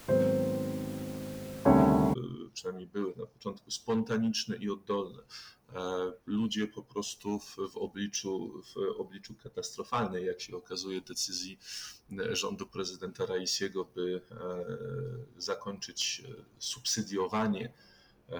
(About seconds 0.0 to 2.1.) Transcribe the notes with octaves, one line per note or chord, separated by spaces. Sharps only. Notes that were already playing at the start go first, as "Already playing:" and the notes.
G#2 D#3 F#3 B3 C4 C5
D2 C3 D#3 G3 C#4 C#5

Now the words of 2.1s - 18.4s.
przynajmniej były na początku, spontaniczne i oddolne. E, ludzie po prostu w, w, obliczu, w obliczu katastrofalnej, jak się okazuje, decyzji e, rządu prezydenta Raisiego, by e, zakończyć subsydiowanie